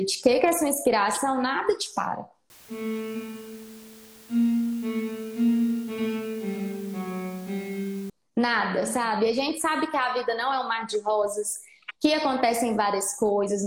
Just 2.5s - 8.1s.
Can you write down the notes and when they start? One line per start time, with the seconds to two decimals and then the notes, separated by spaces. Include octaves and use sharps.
2.70 A3
4.30 A#3
4.82 A3
5.36 A#3
5.88 A3
6.41 G3
6.93 F#3
7.46 G3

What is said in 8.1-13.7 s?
Nada, sabe? A gente sabe que a vida não é um mar de rosas, que acontecem várias coisas